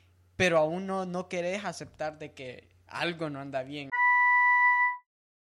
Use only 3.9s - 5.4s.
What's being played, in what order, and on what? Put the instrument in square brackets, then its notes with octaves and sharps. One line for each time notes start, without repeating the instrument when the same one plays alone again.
[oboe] B5